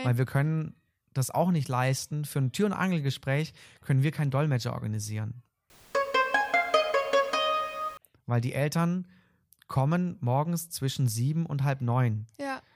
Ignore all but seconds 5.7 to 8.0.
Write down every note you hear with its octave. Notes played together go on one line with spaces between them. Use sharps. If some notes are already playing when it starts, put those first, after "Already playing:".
C#5
C5
G#5
F5
D#5
C#5
C#5
D#5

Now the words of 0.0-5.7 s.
Weil wir können das auch nicht leisten. Für ein Tür- und Angelgespräch können wir keinen Dolmetscher organisieren.